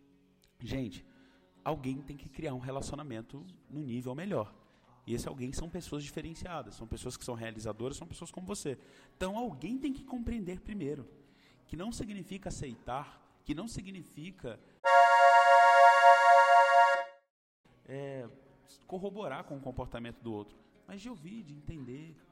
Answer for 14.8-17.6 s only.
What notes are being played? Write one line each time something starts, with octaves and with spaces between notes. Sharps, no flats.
C#5 F5 A#5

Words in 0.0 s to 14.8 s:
Gente, alguém tem que criar um relacionamento no nível melhor. E esse alguém são pessoas diferenciadas, são pessoas que são realizadoras, são pessoas como você. Então alguém tem que compreender primeiro que não significa aceitar, que não significa